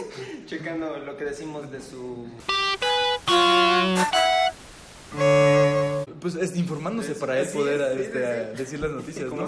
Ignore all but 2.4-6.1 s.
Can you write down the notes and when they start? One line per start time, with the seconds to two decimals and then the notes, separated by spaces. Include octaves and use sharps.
2.49 G4
2.82 B4 G#5
3.28 F#3 F4
3.97 A5
4.13 E5 F#5
5.14 D3 C#5